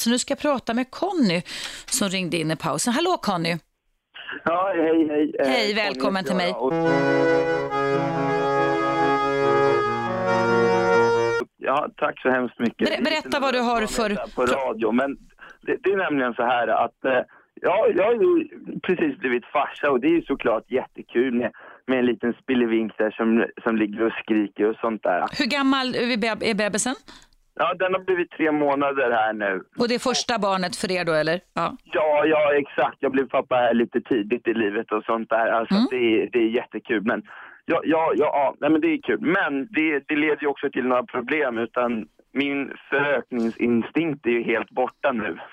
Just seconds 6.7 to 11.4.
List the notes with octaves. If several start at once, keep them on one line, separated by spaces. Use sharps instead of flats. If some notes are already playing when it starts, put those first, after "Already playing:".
Already playing: E3
C#3 B4
E3
C#3
C#3
C#3 G#4
E3
C#3
G#4
C#3
E3
C#3
C#3
C#3
A#2
A#2
A#2
F#3
A#2 A#4
F#3
A#2
A#2
A#2